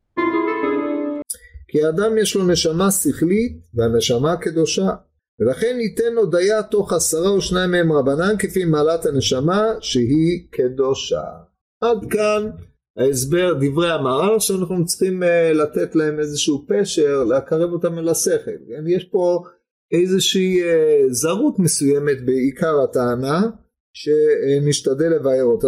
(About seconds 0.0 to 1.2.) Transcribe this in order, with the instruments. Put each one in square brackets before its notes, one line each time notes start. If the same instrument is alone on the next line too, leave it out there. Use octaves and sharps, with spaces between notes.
[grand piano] E4 [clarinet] F4
[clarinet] G#4
A4
[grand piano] D4 [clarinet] G#4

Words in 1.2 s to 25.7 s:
כי אדם יש לו נשמה שכלית והנשמה קדושה ולכן ניתן הודיה תוך עשרה או שניים מהם רבנן כפי מעלת הנשמה שהיא קדושה. עד כאן ההסבר דברי המהר"ל עכשיו אנחנו צריכים uh, לתת להם איזשהו פשר להקרב אותם אל השכל. יש פה איזושהי אה, זרות מסוימת בעיקר הטענה שנשתדל לבאר אותה.